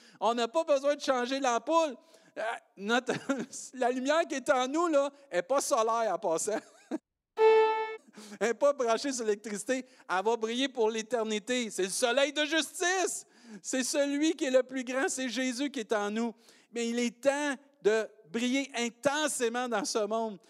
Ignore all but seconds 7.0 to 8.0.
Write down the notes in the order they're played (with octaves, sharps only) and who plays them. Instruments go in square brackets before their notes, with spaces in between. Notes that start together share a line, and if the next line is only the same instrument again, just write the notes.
[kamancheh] A4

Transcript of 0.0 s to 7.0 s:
On n'a pas besoin de changer l'ampoule. Euh, la lumière qui est en nous n'est pas solaire en passant.